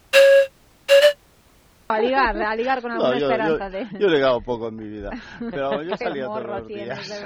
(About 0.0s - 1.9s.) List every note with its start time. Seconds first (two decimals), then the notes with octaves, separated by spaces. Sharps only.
0.14 C#5
0.89 C#5
1.01 D5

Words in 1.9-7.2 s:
a ligar, a ligar con alguna No, yo, esperanza yo- de... yo he ligado poco en mi vida. Pero yo Qué salía todos morro los tienes, días. de